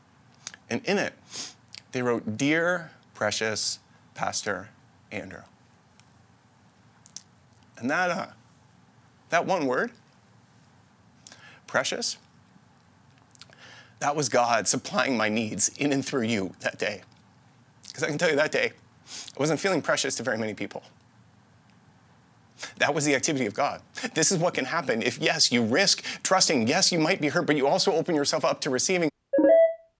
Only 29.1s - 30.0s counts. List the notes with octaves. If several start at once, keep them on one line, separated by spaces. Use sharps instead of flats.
C#5
D#4
C#5
E5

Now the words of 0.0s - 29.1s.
And in it, they wrote, Dear precious Pastor Andrew. And that, uh, that one word, precious, that was God supplying my needs in and through you that day. Because I can tell you that day, I wasn't feeling precious to very many people. That was the activity of God. This is what can happen if, yes, you risk trusting. Yes, you might be hurt, but you also open yourself up to receiving.